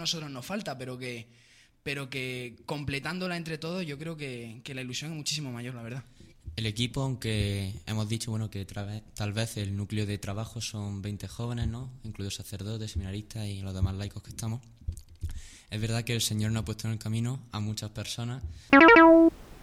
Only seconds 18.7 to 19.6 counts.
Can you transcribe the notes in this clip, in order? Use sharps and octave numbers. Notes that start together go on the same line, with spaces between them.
C#4
E4
A#4
E4